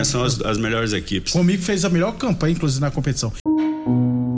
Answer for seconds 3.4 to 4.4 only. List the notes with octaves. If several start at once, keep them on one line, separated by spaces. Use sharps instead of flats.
D#4
B2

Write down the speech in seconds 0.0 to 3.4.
né? São as, as melhores equipes. Comigo fez a melhor campanha, inclusive, na competição.